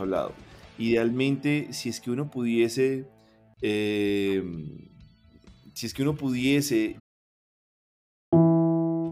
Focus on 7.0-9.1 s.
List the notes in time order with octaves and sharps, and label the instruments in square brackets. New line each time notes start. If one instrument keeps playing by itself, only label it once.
[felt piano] E3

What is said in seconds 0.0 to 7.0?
hablado. Idealmente, si es que uno pudiese, em, si es que uno pudiese